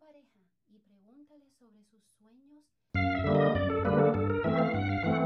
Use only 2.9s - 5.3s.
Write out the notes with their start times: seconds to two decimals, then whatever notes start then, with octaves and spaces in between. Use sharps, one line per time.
2.95 F#2 F5
3.15 E5
3.24 D3 G3 A#3
3.35 D#5
3.55 F#2 D5
3.70 A4
3.85 D3 G3 A#3 B4
3.99 A4
4.14 G2 A4
4.30 A#4
4.44 E3 A3 C4 E5
4.59 F5
4.74 G2 F#5
4.89 F5
5.03 E3 A3 C4 F#5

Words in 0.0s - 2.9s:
pareja y pregúntale sobre sus sueños